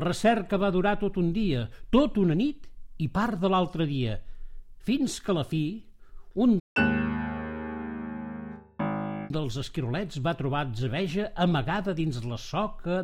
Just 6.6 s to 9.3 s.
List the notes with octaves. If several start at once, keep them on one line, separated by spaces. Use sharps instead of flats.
D#2 G#2 F#6 E7
G#1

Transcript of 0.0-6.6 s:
recerca va durar tot un dia, tot una nit i part de l'altre dia, fins que a la fi un